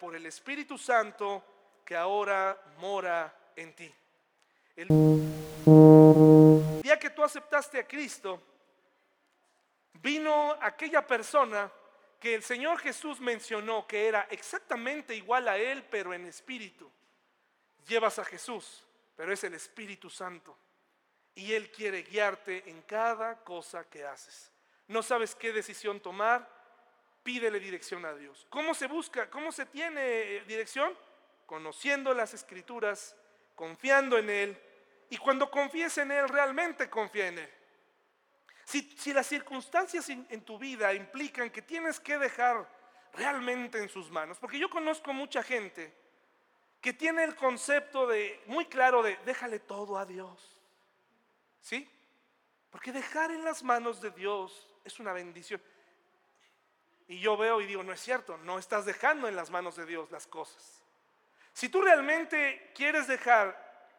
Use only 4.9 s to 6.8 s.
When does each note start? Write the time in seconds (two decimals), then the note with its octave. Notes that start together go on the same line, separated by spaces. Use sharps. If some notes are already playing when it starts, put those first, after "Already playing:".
Already playing: D#3
5.67 D#3
6.15 D#3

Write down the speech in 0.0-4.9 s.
por el Espíritu Santo que ahora mora en ti. El